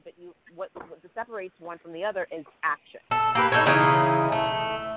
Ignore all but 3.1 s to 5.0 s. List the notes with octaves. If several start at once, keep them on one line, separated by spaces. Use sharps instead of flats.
A4
A#3 G4 B4
D#4 A4 C#5
C#3 E3 D#4
A3